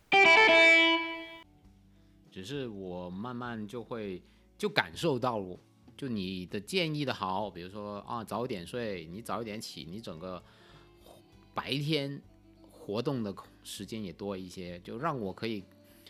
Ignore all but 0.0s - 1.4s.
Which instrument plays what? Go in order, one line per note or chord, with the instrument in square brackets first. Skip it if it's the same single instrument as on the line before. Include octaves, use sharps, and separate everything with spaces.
[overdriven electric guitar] G4
E4
A4
E4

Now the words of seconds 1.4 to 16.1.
只是我慢慢就会就感受到了，就你的建议的好，比如说啊早一点睡，你早一点起，你整个白天活动的空时间也多一些，就让我可以